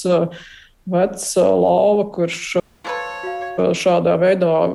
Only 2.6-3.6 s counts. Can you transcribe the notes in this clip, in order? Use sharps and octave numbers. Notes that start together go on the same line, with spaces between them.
F3 A4 B4 C#5
F#4 F5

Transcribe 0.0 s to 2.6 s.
Uh, vecs lauva, kurš